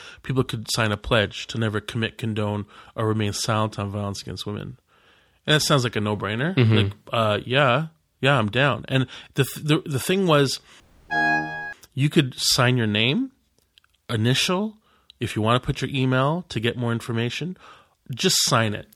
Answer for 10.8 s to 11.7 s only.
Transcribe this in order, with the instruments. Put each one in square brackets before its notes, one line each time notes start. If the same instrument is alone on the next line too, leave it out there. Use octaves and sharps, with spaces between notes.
[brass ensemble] D#2 D#3 A#3 F5 G#5